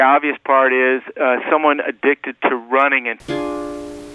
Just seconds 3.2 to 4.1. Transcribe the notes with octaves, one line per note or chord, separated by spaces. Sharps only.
D4 F4 G#4 G#5